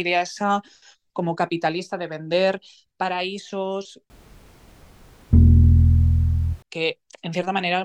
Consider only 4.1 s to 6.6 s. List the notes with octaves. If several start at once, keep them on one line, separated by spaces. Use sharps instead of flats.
E1 A#3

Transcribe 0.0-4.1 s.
idea esa como capitalista de vender paraísos